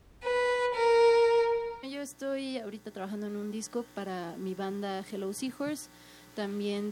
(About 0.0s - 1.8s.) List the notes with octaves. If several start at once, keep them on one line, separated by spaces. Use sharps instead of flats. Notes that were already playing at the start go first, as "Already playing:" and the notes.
B4
A#4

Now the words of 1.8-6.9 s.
yo estoy ahorita trabajando en un disco para mi banda Hello Seahorse. También